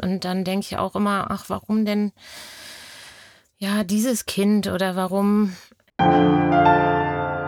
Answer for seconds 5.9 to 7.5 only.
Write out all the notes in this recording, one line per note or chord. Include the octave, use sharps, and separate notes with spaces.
F2 D3 F3 G5
F5
A5